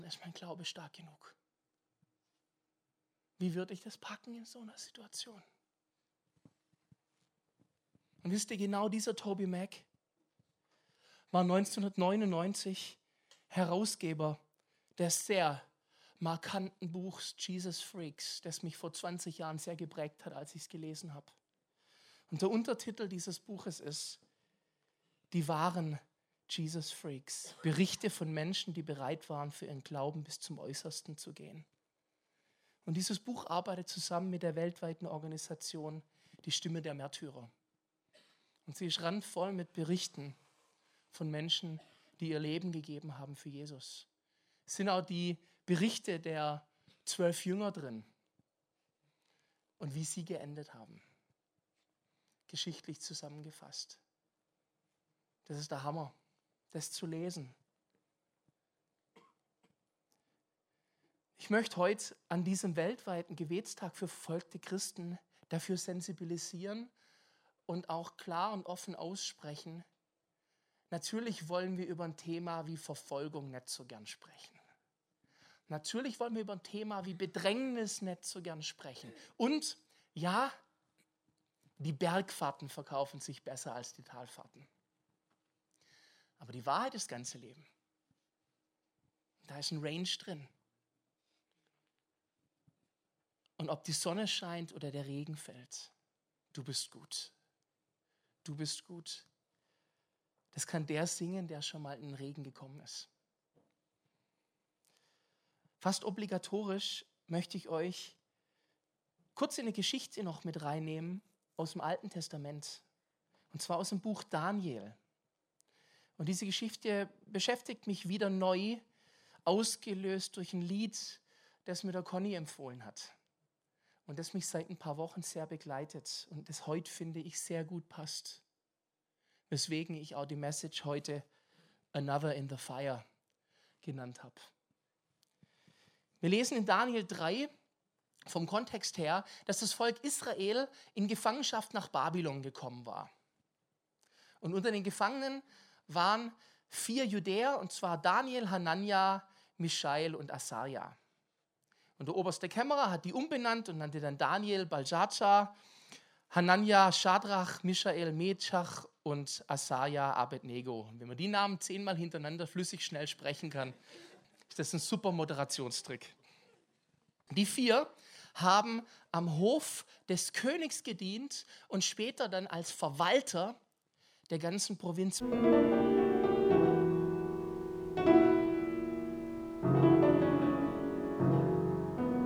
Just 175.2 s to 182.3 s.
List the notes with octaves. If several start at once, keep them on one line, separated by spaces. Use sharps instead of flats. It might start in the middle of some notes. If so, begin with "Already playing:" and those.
Already playing: A#2 A#3 B3
A#3
E4
D4
G4
F#4
G4
F#2 E3 F#4
F#4
A#2 E4
F#2 C#3 E3
F#4
E4
D4
C#4
C#4
F#2 C#3 E3
B3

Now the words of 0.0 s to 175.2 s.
Ist mein Glaube stark genug? Wie würde ich das packen in so einer Situation? Und wisst ihr, genau dieser Toby Mac war 1999 Herausgeber des sehr markanten Buchs Jesus Freaks, das mich vor 20 Jahren sehr geprägt hat, als ich es gelesen habe. Und der Untertitel dieses Buches ist Die wahren Jesus Freaks. Berichte von Menschen, die bereit waren, für ihren Glauben bis zum Äußersten zu gehen. Und dieses Buch arbeitet zusammen mit der weltweiten Organisation Die Stimme der Märtyrer. Und sie ist randvoll mit Berichten von Menschen, die ihr Leben gegeben haben für Jesus. Es sind auch die Berichte der zwölf Jünger drin und wie sie geendet haben. Geschichtlich zusammengefasst. Das ist der Hammer, das zu lesen. Ich möchte heute an diesem weltweiten Gebetstag für verfolgte Christen dafür sensibilisieren und auch klar und offen aussprechen. Natürlich wollen wir über ein Thema wie Verfolgung nicht so gern sprechen. Natürlich wollen wir über ein Thema wie Bedrängnis nicht so gern sprechen. Und ja, die Bergfahrten verkaufen sich besser als die Talfahrten. Aber die Wahrheit ist das ganze Leben. Da ist ein Range drin. Und ob die Sonne scheint oder der Regen fällt, du bist gut. Du bist gut. Das kann der singen, der schon mal in den Regen gekommen ist. Fast obligatorisch möchte ich euch kurz in eine Geschichte noch mit reinnehmen aus dem Alten Testament. Und zwar aus dem Buch Daniel. Und diese Geschichte beschäftigt mich wieder neu, ausgelöst durch ein Lied, das mir der Conny empfohlen hat und das mich seit ein paar Wochen sehr begleitet und das heute, finde ich, sehr gut passt. Weswegen ich auch die Message heute Another in the Fire genannt habe. Wir lesen in Daniel 3 vom Kontext her, dass das Volk Israel in Gefangenschaft nach Babylon gekommen war. Und unter den Gefangenen waren vier Judäer, und zwar Daniel, Hanania, Mischael und Asaria. Und der oberste Kämmerer hat die umbenannt und nannte dann Daniel Baljatscha, Hanania Shadrach, Michael Mechach und Asaja Abednego. Und wenn man die Namen zehnmal hintereinander flüssig schnell sprechen kann, ist das ein super Moderationstrick. Die vier haben am Hof des Königs gedient und später dann als Verwalter der ganzen Provinz